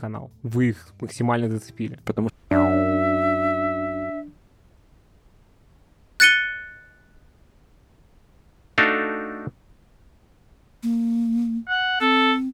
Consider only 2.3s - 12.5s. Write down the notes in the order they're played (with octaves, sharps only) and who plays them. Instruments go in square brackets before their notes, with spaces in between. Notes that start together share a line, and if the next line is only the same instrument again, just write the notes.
[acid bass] F#2 [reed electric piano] D4 [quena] E5
[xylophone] F#6 A6 C#7 D#7 G7
[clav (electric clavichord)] A3 D4 D#4 F#4 A4 F5
[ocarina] A#3
[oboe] F#5
[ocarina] C4 [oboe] A4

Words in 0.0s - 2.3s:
канал. Вы их максимально зацепили. Потому